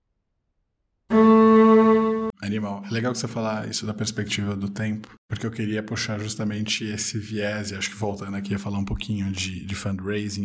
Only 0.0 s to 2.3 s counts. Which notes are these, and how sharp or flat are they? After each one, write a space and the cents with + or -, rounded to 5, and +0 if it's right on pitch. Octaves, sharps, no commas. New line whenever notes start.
A3 +10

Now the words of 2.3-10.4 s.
Animal, é legal que você falar isso da perspectiva do tempo, porque eu queria puxar justamente esse viés, e acho que voltando aqui a falar um pouquinho de, de fundraising